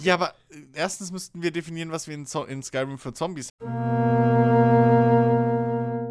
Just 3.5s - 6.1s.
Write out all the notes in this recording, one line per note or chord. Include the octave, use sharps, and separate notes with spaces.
B2 A#3